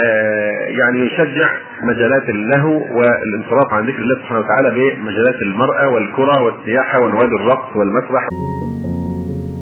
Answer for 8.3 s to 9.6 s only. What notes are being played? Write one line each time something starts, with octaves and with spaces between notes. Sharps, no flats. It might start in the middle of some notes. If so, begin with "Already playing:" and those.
Already playing: F2 F#3 A#5
C#3
A#3
F2
F#3
C#3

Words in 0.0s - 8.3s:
يعني يشجع مجالات اللهو والانصراف عن ذكر الله سبحانه وتعالى بمجالات المرأة والكرة والسياحة ونوادي الرقص والمسرح